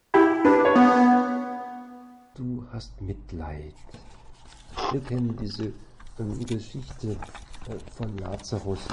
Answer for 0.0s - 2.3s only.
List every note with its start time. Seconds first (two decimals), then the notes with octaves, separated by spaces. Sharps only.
0.14 E4 G4
0.45 D4 B4
0.65 C#5
0.75 B3 B4